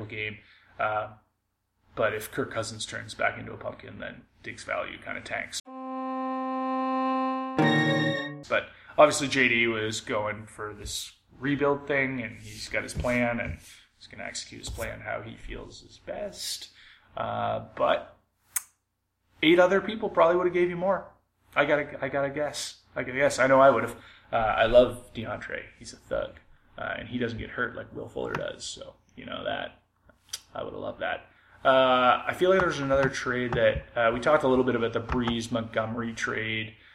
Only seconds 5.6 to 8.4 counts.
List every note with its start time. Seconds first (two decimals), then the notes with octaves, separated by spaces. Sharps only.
5.72 C4
7.59 A#2 D3 D#3 C#5 A#6